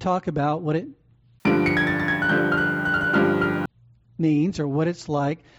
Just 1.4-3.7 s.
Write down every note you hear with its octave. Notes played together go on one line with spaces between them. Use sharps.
G2 D3 F3 D7
C#7
G#6
A6
A6
G#6
F#6
G2 D3 F3 G6
F6
F#6
F#6
F6
F#6
G2 D3 F3 F6
F6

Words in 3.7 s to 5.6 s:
means or what it's like